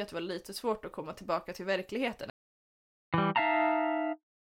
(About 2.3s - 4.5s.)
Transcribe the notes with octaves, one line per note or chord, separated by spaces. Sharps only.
E3 G3
D#4 E5 F5 A5 A#5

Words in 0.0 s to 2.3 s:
att det var lite svårt att komma tillbaka till verkligheten